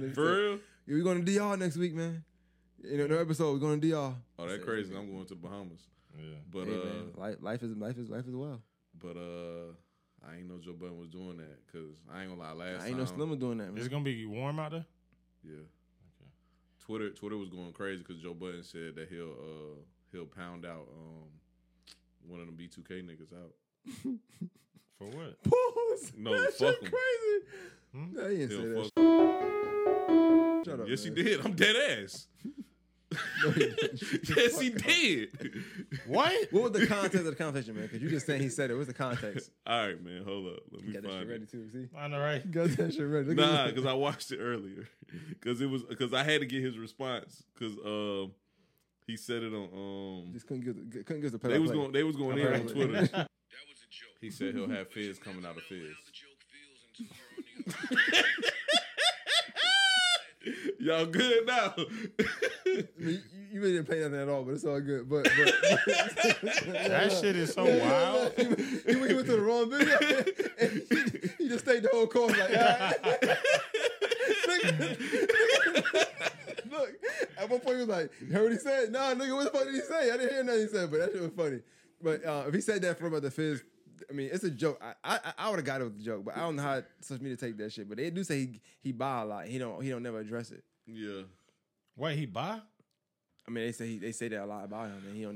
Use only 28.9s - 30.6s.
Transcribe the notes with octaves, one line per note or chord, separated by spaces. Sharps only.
E4
F#4
G#4
G#4
F#4
E4
E4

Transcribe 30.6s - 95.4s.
Shut him. up. yes, man. he did. I'm dead ass. yes, he did. What? What was the context of the conversation, man? Because you just saying he said it. What's the context? All right, man. Hold up. Let me You got that shit find ready it. too. See, I know, right? got that shit ready. Look Nah, at because I watched it earlier. Because it was because I had to get his response because um he said it on um just couldn't give the, couldn't give the play. they was going they was going in on Twitter. That was a joke. He said he'll have Fizz coming out of Fizz. how the joke feels until you're on the other Y'all good now? I mean, you, you really didn't pay nothing at all, but it's all good. But, but That shit is so wild. he, went- he went he went to the wrong video. And he, he just stayed the whole course like, all right. Look, at one point he was like, "You heard what he said? Nah, nigga, what the fuck did he say? I didn't hear nothing he said, but that shit was funny. But uh, if he said that for about the fizz, I mean, it's a joke. I I, I would have got it with the joke, but I don't know how social media take that shit. But they do say he he buy a lot. He don't he don't never address it. yeah. Wait, he buy? I mean, they say he, they say that a lot about him, and he don't